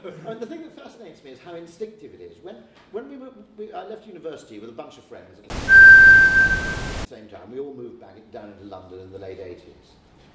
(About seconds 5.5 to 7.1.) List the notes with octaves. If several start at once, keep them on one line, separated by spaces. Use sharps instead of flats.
G6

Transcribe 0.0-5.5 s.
I mean, the thing that fascinates me is how instinctive it is. When, when we were, we, I left university with a bunch of friends at the